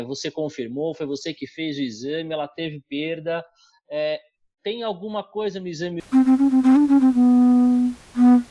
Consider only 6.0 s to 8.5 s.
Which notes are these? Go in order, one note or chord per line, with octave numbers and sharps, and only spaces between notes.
C4
C4
C#4
C4
C4
D4
C#4
C4
B3
B3